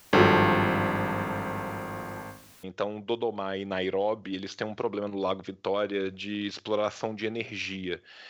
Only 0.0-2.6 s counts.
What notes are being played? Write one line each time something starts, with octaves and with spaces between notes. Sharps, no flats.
G#1 G2 F3 F#3 A4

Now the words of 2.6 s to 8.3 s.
Então, Dodoma e Nairobi, eles têm um problema no Lago Vitória de exploração de energia.